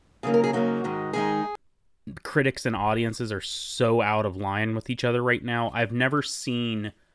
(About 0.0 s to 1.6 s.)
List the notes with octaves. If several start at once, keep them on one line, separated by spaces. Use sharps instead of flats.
C#3 F#3 A#3 D#4 G#4
A#4
G#4
C#3 F#3 A#3 D#4 F#4
G#2 D#3 G#3 D#4
G#2 D#3 G#3 D#4 G#4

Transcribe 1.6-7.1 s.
critics and audiences are so out of line with each other right now. I've never seen